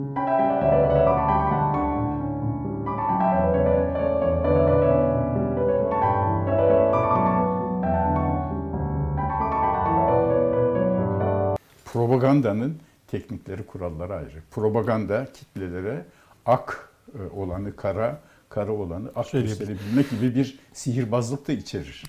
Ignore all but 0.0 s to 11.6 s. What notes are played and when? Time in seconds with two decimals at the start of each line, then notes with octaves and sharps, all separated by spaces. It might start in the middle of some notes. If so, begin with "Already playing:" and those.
Already playing: C#3
0.16 C#4 G5 B5
0.27 E5 G5
0.38 G3 E5 G5
0.50 D5 F#5
0.61 D2 C#5 E5
0.72 B4 D5
0.84 C#3 B4 D5
0.90 F#5
0.95 C#5 E5
1.07 D2 B5 D6
1.17 A5 C#6
1.28 G3 G5 B5
1.40 A5 C#6
1.47 B5
1.51 D2 F#5 A5
1.74 D3 A5 C#6
1.96 A2
2.20 C#4
2.42 A2
2.64 G3
2.86 C#4 B5 D6
2.98 A5 C#6
3.09 F#3 G5 B5
3.20 E5 G5
3.32 E2 C#5 E5
3.43 B4
3.54 C#3 C#5
3.66 B4 D5
3.77 C#4 C#5
3.95 D5
3.99 A3 C#5
4.22 E2 C#5
4.34 C#5
4.44 D3 B4 D5
4.55 C#5 E5
4.67 B2 B4 D5
4.82 C#5 E5
4.90 C#4
4.98 C#5
5.13 B2
5.35 G3
5.57 C#4 B4
5.68 C#5
5.80 A3
5.91 A5 C#6
6.02 G2 G5 B5
6.25 E3
6.47 C#4 C#5 E5
6.58 B4 D5
6.70 A3 C#5 E5
6.92 B2 B5 D6
7.03 A5 C#6
7.11 D6
7.15 F#3 A5 C#6
7.26 A5 C#6
7.38 B3
7.61 F#3
7.82 E2 E5 G5
7.93 F#5 A5
8.05 D3 F#5 A5
8.16 A5 C#6
8.28 C#4
8.51 G3
8.73 D2
8.95 C#3
9.17 C#4 G5 B5
9.29 A5 C#6
9.40 A3 B5 D6
9.51 A5 C#6
9.62 F#2 G5 B5
9.74 F#5 A5
9.85 E3 A5 C#6
9.97 C#5 E5
10.08 B2 B4 D5
10.30 B3 C#5
10.53 B2 B4
10.75 F#3 C#5
10.98 G2
11.20 A3 D5 F#5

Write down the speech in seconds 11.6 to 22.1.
propagandanın teknikleri, kuralları ayrı. Propaganda kitlelere ak e, olanı kara, kara olanı ak gösterebilmek gibi bir sihirbazlık da içerir.